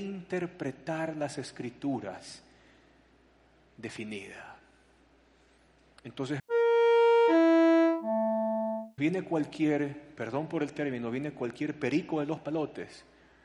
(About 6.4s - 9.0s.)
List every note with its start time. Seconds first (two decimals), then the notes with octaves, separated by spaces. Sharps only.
6.50 A#4
7.29 E4
8.03 A3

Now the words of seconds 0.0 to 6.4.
interpretar las escrituras definida. Entonces